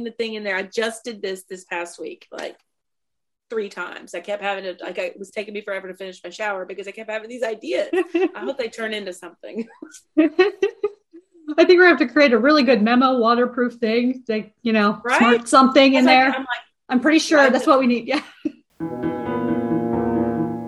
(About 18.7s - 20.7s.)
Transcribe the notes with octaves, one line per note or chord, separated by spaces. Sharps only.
E3
B2
E3
A#2
B3
E3
E3
E2
E3
E3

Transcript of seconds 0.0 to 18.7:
the thing in there. I just did this this past week, like three times. I kept having to, like, it was taking me forever to finish my shower because I kept having these ideas. I hope they turn into something. I think we have to create a really good memo, waterproof thing, like, you know, Right? smart something in like- there. I'm like, I'm pretty sure that's what we need. Yeah.